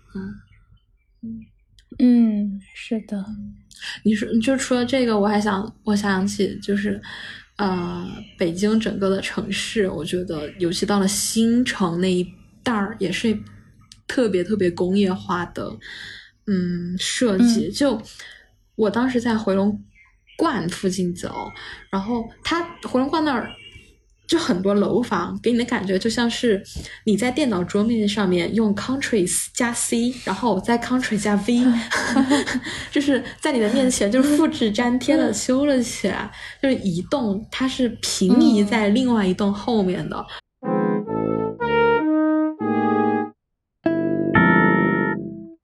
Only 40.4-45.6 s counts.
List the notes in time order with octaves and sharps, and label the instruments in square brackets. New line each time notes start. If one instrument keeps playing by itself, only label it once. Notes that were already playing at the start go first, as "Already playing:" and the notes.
[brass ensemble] D#3 F3 G#3 B3 C4
A1 A4
D2 A#4
D#4
A2 A#3 D#4 G4 G#4
[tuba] G1 [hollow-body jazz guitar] E4
[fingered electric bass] F3 G#3 C4 [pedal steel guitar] A4 A#4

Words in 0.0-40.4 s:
嗯嗯嗯，是的。你说，就除了这个，我还想，我想起就是，呃，北京整个的城市，我觉得，尤其到了新城那一带儿，也是特别特别工业化的，嗯，设计。就我当时在回龙。观附近走，然后他回龙观那儿就很多楼房，给你的感觉就像是 你在电脑桌面上面用 Ctrl 加 C，然后再 Ctrl 加 V，就是在你的面前就是复制粘贴的修了起来，就是一栋它是平移在另外一栋后面的，